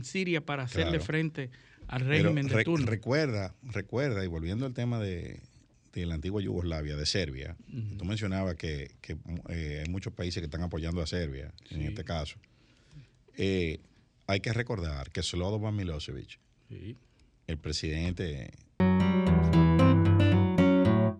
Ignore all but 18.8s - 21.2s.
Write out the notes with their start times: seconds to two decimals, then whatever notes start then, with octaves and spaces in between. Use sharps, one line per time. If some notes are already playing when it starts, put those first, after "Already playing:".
Already playing: F#2 F#3
19.00 G3
19.26 E2
19.53 E3
19.79 G2 C4
20.05 G2
20.20 D4
20.32 F#3
20.58 F#3 C#4
20.85 A2